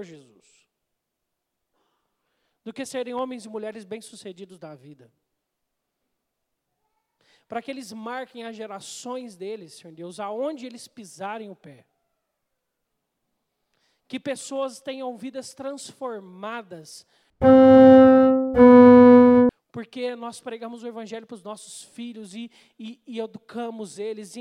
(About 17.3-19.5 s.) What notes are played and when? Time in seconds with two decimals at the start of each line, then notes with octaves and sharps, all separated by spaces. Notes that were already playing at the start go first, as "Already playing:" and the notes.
17.43 C4
18.56 B3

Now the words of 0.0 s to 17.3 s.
Jesus, do que serem homens e mulheres bem-sucedidos da vida. Para que eles marquem as gerações deles, Senhor Deus, aonde eles pisarem o pé. Que pessoas tenham vidas transformadas,